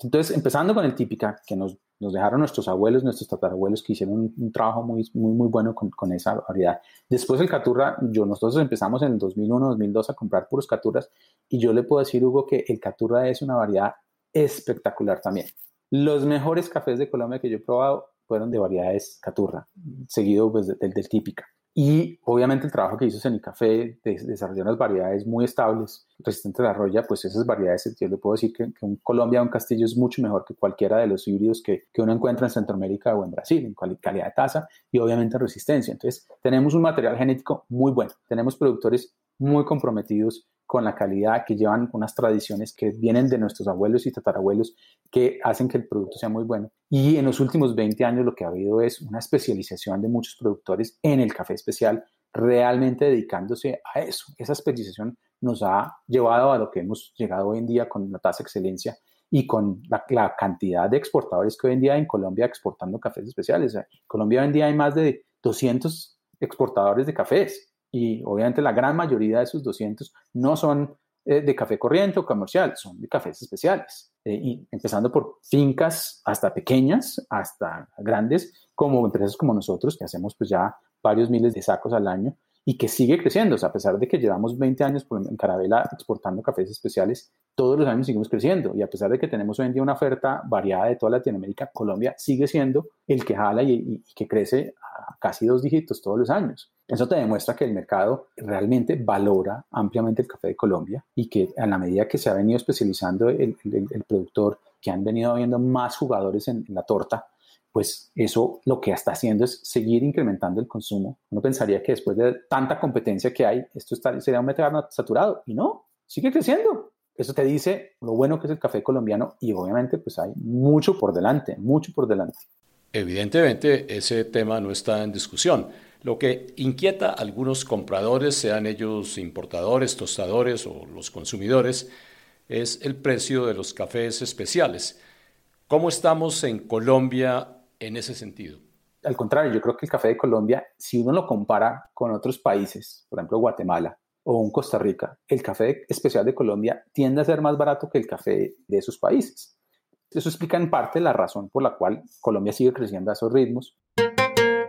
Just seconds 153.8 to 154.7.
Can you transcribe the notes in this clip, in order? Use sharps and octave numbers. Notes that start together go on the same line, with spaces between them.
A#3
C4
A#3